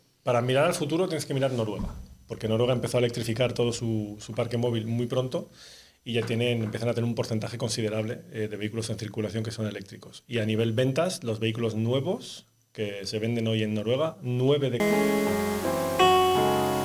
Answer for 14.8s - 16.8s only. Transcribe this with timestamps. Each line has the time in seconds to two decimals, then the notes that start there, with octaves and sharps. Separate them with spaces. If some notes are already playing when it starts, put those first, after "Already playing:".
Already playing: E3 G#3
14.90 A3 C#4
15.27 F#2
15.63 E3 C4 E4
15.99 F#2 F#4
16.35 C#3 G#3 D#4 A4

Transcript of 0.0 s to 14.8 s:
para mirar al futuro tienes que mirar Noruega, porque Noruega empezó a electrificar todo su, su parque móvil muy pronto y ya tienen, empiezan a tener un porcentaje considerable eh, de vehículos en circulación que son eléctricos. Y a nivel ventas, los vehículos nuevos que se venden hoy en Noruega, 9 de